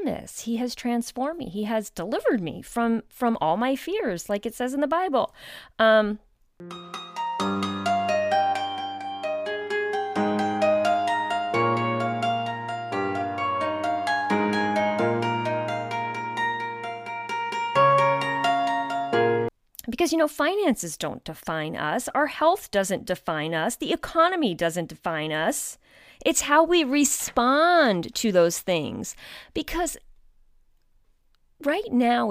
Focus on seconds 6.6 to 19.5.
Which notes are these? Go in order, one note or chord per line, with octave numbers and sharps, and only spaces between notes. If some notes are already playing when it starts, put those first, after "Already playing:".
Already playing: F3
D#6
D#6
A#5
G2 G3 D#6
D#6
F5
D#5
G5
G5
G5
G5
D#5
G#4
G#4
G5
G#2 G#3 G5
G5
D#5
F5
A#5
F5
A#2 A#3 C#5
C#5
F5
F5
A#5
F5
G2 G3 G4
F5
C#5
D#4
F5
G#5
G#2 G#3 A#4
G#5
D#4
A#2 A#3 F5
A#4
D#4
F5
A#4
A#4
A#5
A#4
F5
A#4
A#4
A#4
C#3 C#4 C#5
A#4
A#5
F5
A#5
F5
A#2 A#3 G#4